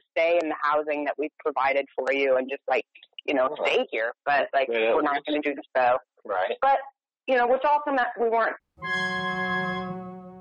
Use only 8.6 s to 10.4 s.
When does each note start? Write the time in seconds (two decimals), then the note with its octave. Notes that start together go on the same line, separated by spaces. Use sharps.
8.82 F#3 C6 G#6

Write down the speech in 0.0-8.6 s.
stay in the housing that we've provided for you and just like, you know, stay here, but like, Yeah. we're not going to do the show. Right. But, you know, which also meant we weren't